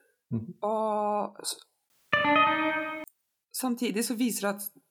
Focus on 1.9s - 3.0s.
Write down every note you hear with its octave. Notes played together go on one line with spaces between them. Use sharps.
D5
D4
D#5
D#4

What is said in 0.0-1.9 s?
Mm. Og